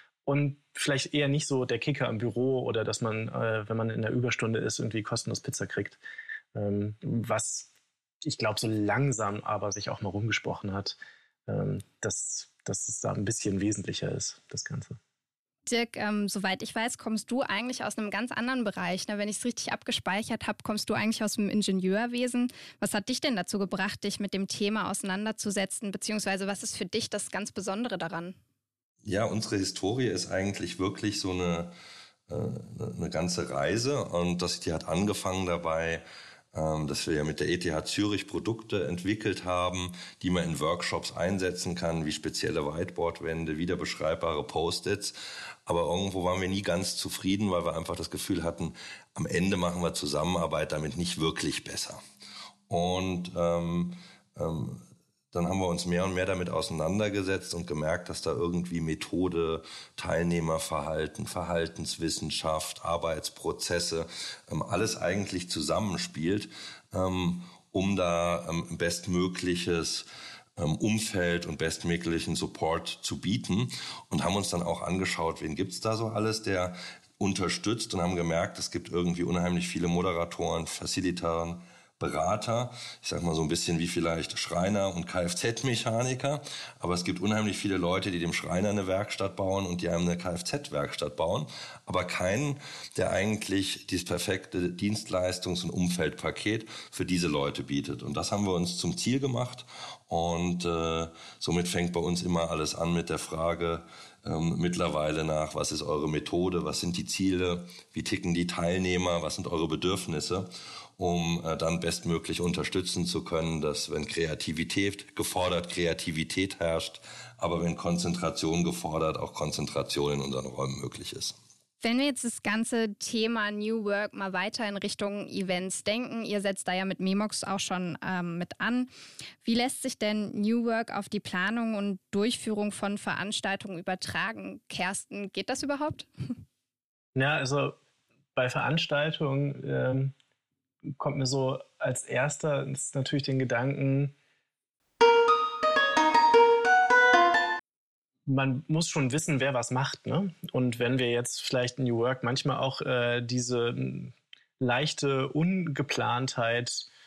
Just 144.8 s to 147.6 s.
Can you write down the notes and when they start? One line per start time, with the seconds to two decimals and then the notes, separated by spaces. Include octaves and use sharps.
145.01 A#4
145.28 D#6
145.63 D#5
145.76 C#5
145.97 D#4
146.14 A#5
146.34 A#4
146.65 F#5
146.90 B4
147.13 F4
147.34 A5